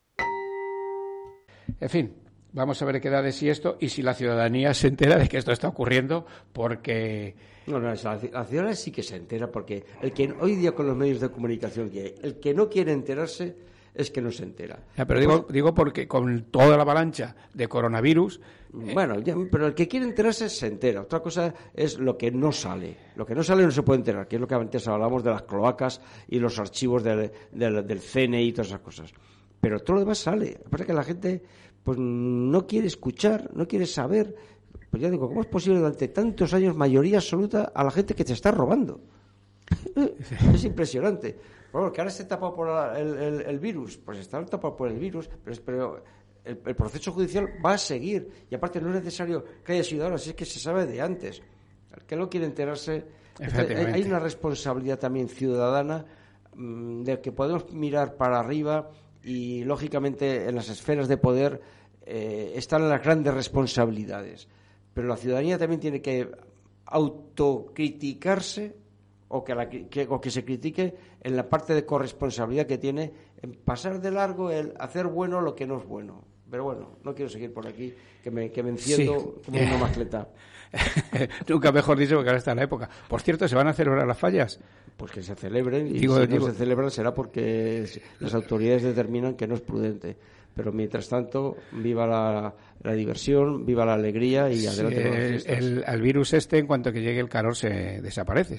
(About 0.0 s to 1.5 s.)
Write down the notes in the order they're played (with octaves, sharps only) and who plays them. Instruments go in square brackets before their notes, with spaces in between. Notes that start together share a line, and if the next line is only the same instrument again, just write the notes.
[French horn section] G4 [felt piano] A#5 B6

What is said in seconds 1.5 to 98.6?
en fin, Vamos a ver qué da de sí esto y si la ciudadanía se entera de que esto está ocurriendo, porque. No, no, la, ciudadanía sí que se entera, porque el que hoy día con los medios de comunicación que el que no quiere enterarse es que no se entera. Ya, pero digo, digo porque con toda la avalancha de coronavirus. Bueno, ya, pero el que quiere enterarse se entera. Otra cosa es lo que no sale. Lo que no sale no se puede enterar, que es lo que antes hablábamos de las cloacas y los archivos del, del, del CNI y todas esas cosas. Pero todo lo demás sale. Lo que pasa es que la gente pues no quiere escuchar, no quiere saber. Pues ya digo, ¿cómo es posible durante tantos años mayoría absoluta a la gente que te está robando? es impresionante. Bueno, que ahora esté tapado por la- el, el- el virus, pues está tapado por el virus, pero, el, el proceso judicial va a seguir. Y aparte no es necesario que haya sido ahora, si es que se sabe de antes. El que no quiere enterarse, hay una responsabilidad también ciudadana mm, de que podemos mirar para arriba y lógicamente en las esferas de poder eh, están las grandes responsabilidades. Pero la ciudadanía también tiene que autocriticarse o que, que- o que se critique en la parte de corresponsabilidad que tiene en pasar de largo el hacer bueno lo que no es bueno. Pero bueno, no quiero seguir por aquí, que me, que me enciendo Sí. como una mascleta. Nunca mejor dicho, porque ahora está en la época. Por cierto, ¿se van a celebrar las fallas? Pues que se celebren y Digo- si digo- no se celebran será porque las autoridades determinan que no es prudente. Pero mientras tanto, viva la, la diversión, viva la alegría y Sí, adelante con las el, fiestas. el- el virus este, en cuanto que llegue el calor, se desaparece.